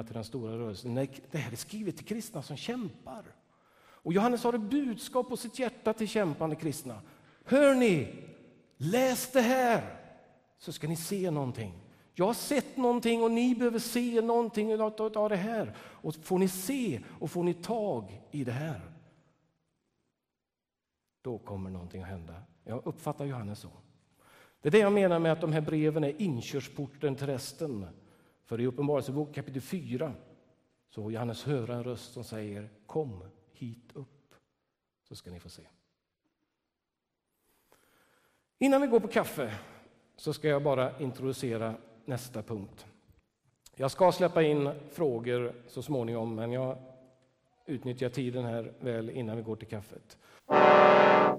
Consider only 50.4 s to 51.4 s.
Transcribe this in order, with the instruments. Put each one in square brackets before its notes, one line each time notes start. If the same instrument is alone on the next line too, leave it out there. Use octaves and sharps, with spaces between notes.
[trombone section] B2 D3 F#3 G#3 C4 D4